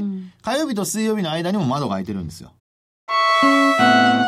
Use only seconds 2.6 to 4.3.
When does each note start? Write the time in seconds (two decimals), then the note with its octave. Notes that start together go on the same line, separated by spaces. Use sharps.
3.11 E5 C#6
3.43 C#4
3.79 A2 B3 C4 F#5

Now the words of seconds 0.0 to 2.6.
うん火曜日と水曜日の間にも窓が開いてるんですよ。